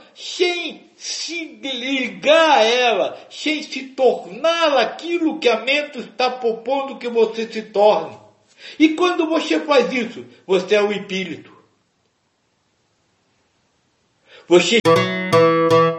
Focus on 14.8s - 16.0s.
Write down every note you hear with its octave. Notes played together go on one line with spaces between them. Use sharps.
E3
F#3
E3
E3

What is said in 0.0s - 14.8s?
sem se ligar a ela, sem se tornar aquilo que a mente está propondo que você se torne. E quando você faz isso, você é o espírito. Você